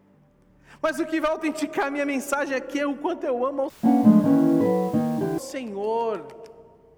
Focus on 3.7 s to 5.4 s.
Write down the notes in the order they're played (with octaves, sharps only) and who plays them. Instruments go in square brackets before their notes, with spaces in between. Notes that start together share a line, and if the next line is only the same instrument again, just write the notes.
[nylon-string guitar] A#3 C#4 D4 B4 F#5 A5
F3 G#3 A3 C4 D4
D#3 E3 A#3 C#4 B4
F#3 A4 B4
D#3 A#3 D#4
D3 E3 G4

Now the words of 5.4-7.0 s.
Senhor.